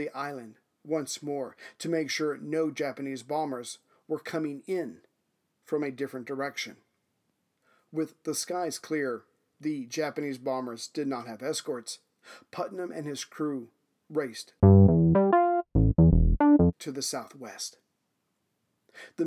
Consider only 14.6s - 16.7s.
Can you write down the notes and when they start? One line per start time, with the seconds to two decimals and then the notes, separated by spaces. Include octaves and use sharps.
14.63 G2
14.88 E2
15.15 G3
15.32 F4
15.75 A1
15.98 E2
16.11 E1
16.40 D4
16.59 F2